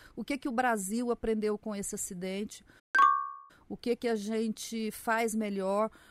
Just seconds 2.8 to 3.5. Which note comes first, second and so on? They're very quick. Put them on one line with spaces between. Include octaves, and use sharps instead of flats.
G6 C#6 D6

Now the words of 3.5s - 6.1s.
O que que a gente faz melhor?